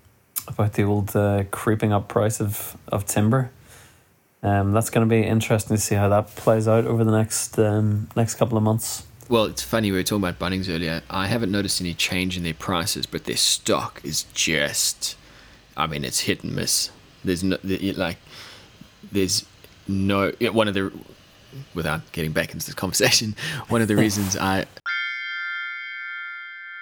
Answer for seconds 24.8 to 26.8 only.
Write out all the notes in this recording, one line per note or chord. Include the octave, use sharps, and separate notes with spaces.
F6 G6 A6 C7 C#7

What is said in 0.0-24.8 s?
about the old uh, creeping up price of of timber. Um, that's going to be interesting to see how that plays out over the next um, next couple of months. Well, it's funny we were talking about Bunnings earlier. I haven't noticed any change in their prices, but their stock is just. I mean, it's hit and miss. There's no like, there's no one of the without getting back into the conversation. One of the reasons I